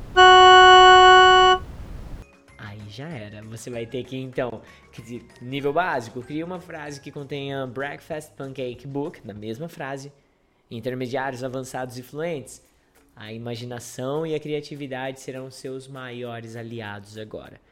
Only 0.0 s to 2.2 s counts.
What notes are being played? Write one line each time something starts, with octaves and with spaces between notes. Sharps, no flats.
F#4 F#6